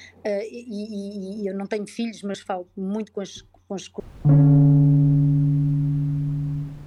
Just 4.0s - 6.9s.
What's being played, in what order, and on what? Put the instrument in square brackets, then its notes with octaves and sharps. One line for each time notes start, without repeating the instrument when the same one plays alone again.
[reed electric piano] D3 C#4